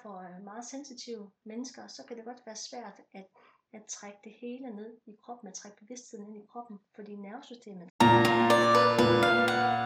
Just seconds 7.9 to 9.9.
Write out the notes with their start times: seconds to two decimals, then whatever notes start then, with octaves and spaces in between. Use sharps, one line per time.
8.00 A#2 A#5
8.25 F4
8.50 D5
8.75 B4
8.98 A#2 B4
9.23 F5
9.48 F#5